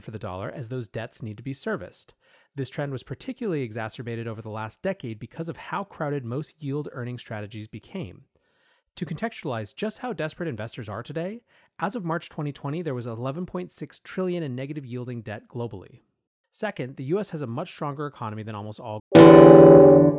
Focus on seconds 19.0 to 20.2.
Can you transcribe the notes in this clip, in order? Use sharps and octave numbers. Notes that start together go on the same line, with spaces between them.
E2 D3 E3 G4 G#4 C#5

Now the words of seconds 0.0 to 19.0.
for the dollar as those debts need to be serviced. This trend was particularly exacerbated over the last decade because of how crowded most yield earning strategies became. To contextualize just how desperate investors are today, as of March 2020, there was 11.6 trillion in negative yielding debt globally. Second, the US has a much stronger economy than almost all